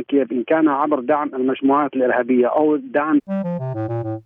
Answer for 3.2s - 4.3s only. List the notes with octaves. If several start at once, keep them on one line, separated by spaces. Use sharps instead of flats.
G3
F3
C3
A2
A#2
A2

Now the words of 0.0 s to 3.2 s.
كييف إن كان عبر دعم المجموعات الإرهابية أو الدعم